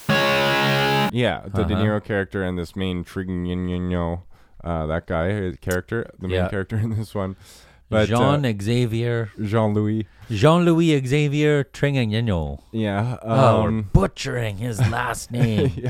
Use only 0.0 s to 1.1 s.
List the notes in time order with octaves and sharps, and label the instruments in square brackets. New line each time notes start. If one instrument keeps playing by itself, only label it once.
[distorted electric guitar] G#3 C#5